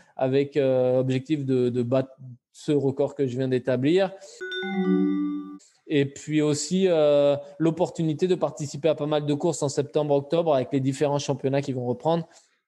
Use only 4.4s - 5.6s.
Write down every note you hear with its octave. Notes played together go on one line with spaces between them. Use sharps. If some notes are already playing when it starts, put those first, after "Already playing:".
F#4
F#4
G3
F#3
D4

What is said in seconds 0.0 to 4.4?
avec euh, objectif de, de battre ce record que je viens d'établir.